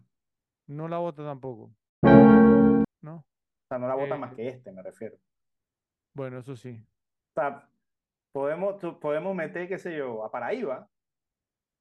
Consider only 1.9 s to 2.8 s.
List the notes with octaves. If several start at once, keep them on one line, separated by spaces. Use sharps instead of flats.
C#2 F3 A3 C#4 A#4 G5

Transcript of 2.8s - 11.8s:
¿no? sea, no la votan Eh, más que este, me refiero. O bueno, eso sí. sea, podemos, podemos meter, qué sé yo, a Paraíba,